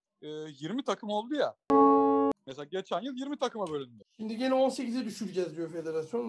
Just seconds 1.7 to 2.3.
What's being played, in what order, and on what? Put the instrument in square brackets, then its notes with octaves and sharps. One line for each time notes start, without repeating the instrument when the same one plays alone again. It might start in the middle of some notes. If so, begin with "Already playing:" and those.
Already playing: [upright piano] C#4 [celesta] A4 F5 G#5 C#6